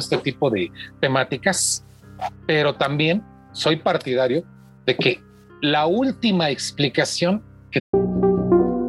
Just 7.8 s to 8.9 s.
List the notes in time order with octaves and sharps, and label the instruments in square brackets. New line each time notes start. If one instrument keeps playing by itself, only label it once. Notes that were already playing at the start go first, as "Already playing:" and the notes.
[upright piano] B1 [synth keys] G4
[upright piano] B1
[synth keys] G4
[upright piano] B1
[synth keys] F4
[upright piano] B3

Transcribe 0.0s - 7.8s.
este tipo de temáticas, pero también soy partidario de que la última explicación que